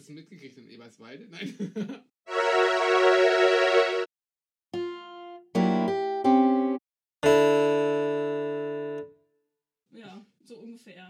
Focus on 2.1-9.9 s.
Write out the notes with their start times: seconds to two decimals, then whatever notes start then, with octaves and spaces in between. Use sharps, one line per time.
2.25 F#4 A#4 C#5 E5
4.73 F4
5.55 F#3 A#3 D4 E4 F4 G4
5.88 G4
6.24 C4 C#4 G4
7.23 D3 E4